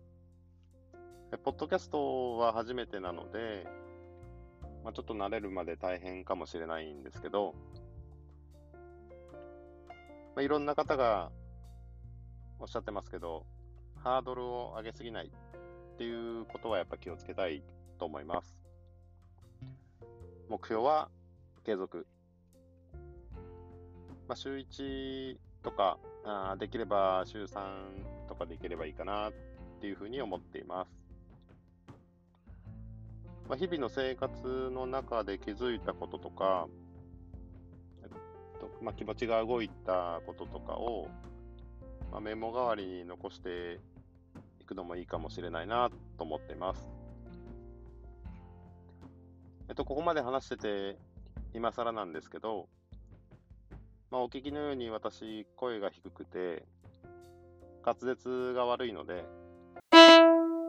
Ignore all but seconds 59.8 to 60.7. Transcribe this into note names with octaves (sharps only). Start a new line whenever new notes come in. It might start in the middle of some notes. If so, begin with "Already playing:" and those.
E4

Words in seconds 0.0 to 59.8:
ポッドキャストは初めてなので、まあ、ちょっと慣れるまで大変かもしれないんですけど、まあ、いろんな方がおっしゃってますけど、ハードルを上げすぎないっていうことはやっぱ気をつけたいと思います。目標は継続。まあ、週1とかあ、できれば週3とかでいければいいかなっ ていうふうに思っています。まあ、日々の生活の中で気づいたこととか、えっとまあ、気持ちが動いたこととかを、まあ、メモ代わりに残していくのもいいかもしれないなと思っています。えっと、ここまで話してて、今更なんですけど、まあ、お聞きのように私、声が低くて、滑舌が悪いので、